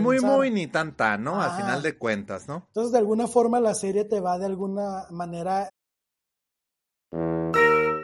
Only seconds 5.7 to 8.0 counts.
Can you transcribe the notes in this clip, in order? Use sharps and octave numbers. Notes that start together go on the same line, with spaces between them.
E2
D#2 A#4 E6 A#6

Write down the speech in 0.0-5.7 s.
Ni muy, muy, ni tanta, ¿no? Al final de cuentas, ¿no? Entonces, de alguna forma, la serie te va de alguna manera